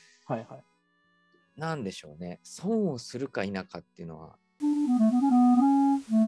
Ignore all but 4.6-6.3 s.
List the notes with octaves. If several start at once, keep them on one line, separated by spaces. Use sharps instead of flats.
D4
D4
B3
A3
B3
C#4
B3
B3
C#4
A3